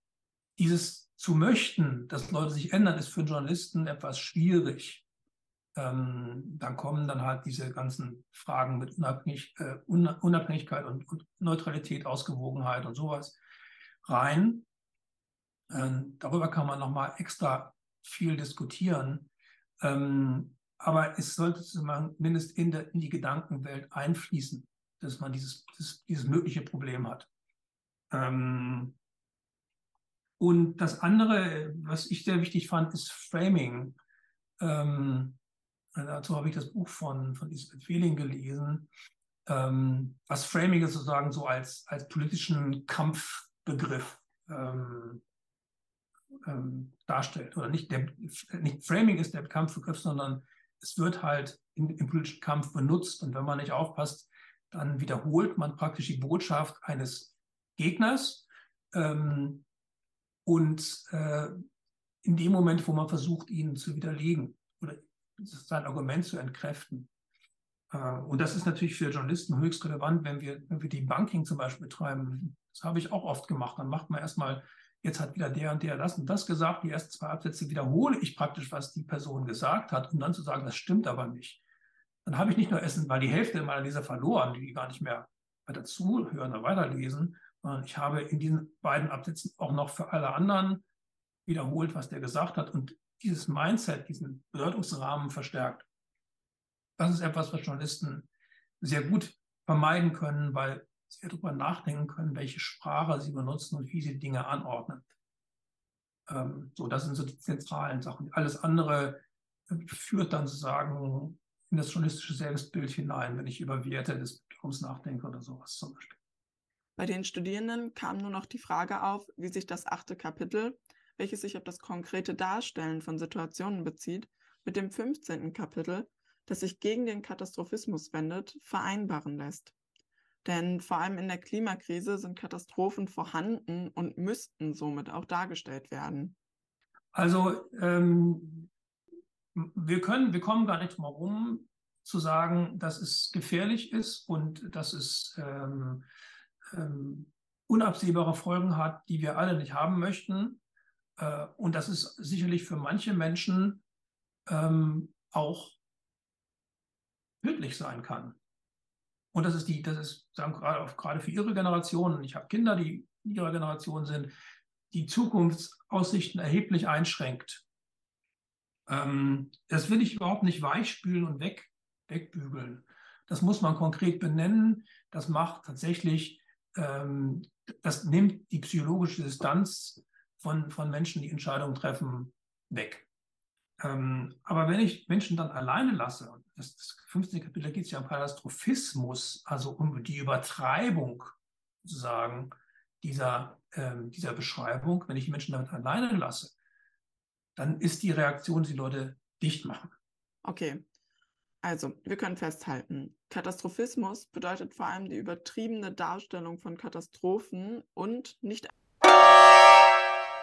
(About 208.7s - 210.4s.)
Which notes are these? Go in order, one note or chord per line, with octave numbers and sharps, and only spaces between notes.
F#4 C#5 D5 E5 F5 G5 A#5